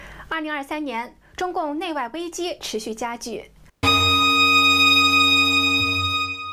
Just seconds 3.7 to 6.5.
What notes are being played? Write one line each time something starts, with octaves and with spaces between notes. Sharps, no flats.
F#2 D#6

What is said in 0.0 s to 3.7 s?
2023年，中共内外危机持续加剧，